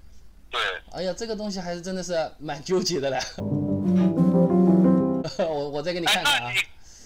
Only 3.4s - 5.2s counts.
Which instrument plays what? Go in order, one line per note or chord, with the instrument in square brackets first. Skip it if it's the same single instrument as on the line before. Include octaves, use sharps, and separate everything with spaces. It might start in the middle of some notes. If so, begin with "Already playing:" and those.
Already playing: [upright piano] G#1 G2 G3
D3
G2
[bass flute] F#3 [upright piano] F4
[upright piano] E3
[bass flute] F3 [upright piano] C4
[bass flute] F#3
[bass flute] F3 [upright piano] G3
[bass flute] F#3 [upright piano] F4
[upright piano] E3
C4
G3